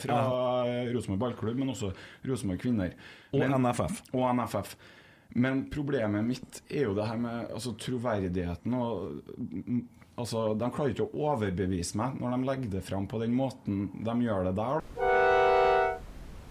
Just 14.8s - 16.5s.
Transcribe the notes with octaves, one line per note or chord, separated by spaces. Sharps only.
G4 A#4 B4 E5 F#5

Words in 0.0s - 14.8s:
fra Rosenborg ballklubb, men også Rosenborg kvinner. Og Men- NFF. Og NFF. Men problemet mitt er jo det her med altså, troverdigheten. og altså, De klarer ikke å overbevise meg når de legger det fram på den måten de gjør det der.